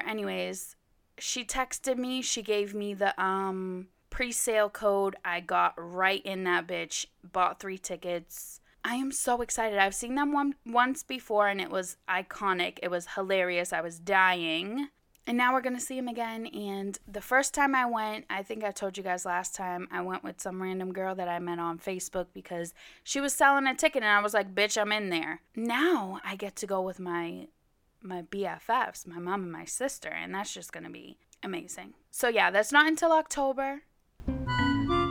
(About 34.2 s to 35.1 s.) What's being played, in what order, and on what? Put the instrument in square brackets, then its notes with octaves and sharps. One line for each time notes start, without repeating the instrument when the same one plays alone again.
[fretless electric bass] C#2 C4
[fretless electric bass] B2 [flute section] B5 F#6
[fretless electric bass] F#2 B3 [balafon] C#4
[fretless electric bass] A2
[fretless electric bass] F1 [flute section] F4 D6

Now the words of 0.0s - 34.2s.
Anyways, she texted me. She gave me the um pre-sale code. I got right in that bitch. Bought 3 tickets. I am so excited. I've seen them one once before and it was iconic. It was hilarious. I was dying. And now we're going to see him again. And the first time I went, I think I told you guys last time, I went with some random girl that I met on Facebook because she was selling a ticket and I was like, bitch, I'm in there. Now I get to go with my my BFFs, my mom and my sister, and that's just going to be amazing. So yeah, that's not until October,